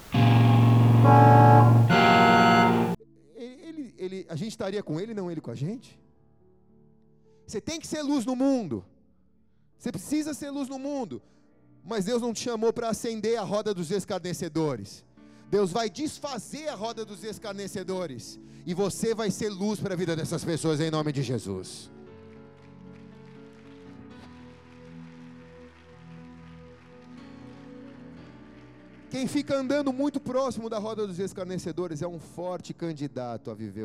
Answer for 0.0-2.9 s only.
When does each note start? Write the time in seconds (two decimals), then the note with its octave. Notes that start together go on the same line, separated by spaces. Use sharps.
0.14 A#2 C#3
1.04 D3 C#4
1.90 F3 F#3 A#3 G4 F5 F#6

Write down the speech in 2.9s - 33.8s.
ele, ele, a gente estaria com ele, não ele com a gente? Você tem que ser luz no mundo. Você precisa ser luz no mundo. Mas Deus não te chamou para acender a roda dos escarnecedores. Deus vai desfazer a roda dos escarnecedores. E você vai ser luz para a vida dessas pessoas em nome de Jesus. Quem fica andando muito próximo da roda dos escarnecedores é um forte candidato a viver